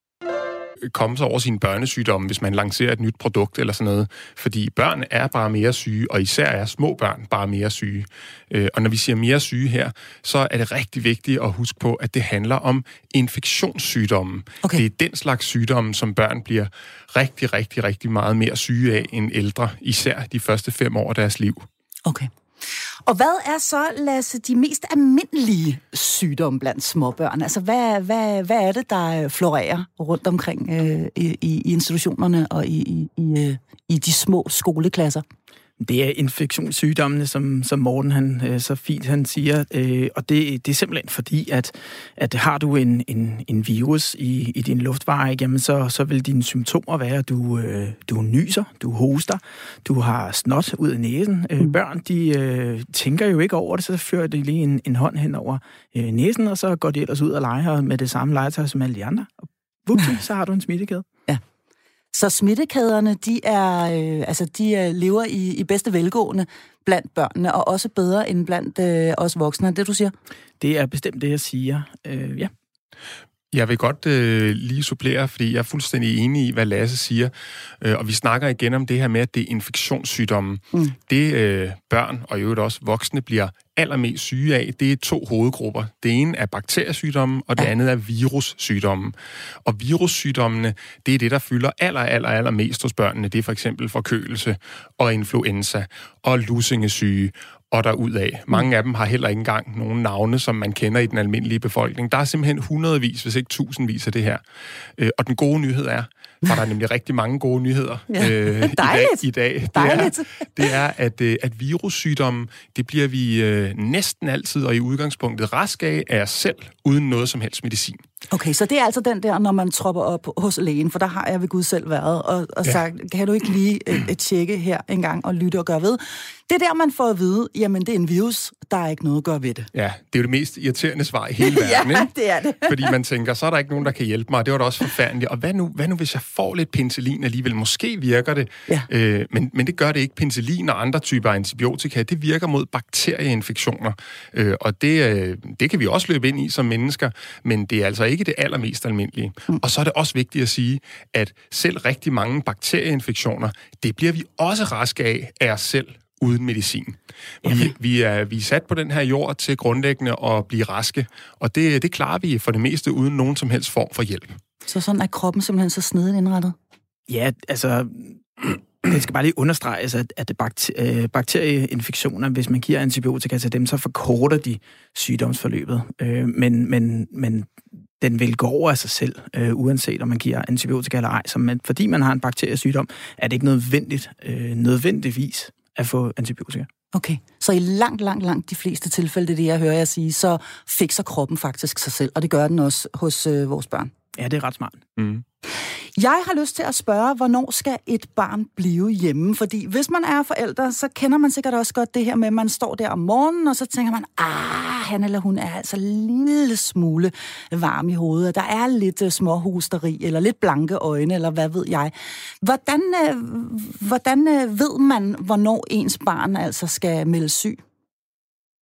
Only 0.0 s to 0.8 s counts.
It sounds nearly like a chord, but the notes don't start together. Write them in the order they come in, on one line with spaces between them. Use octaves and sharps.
F4 E5 C5 D5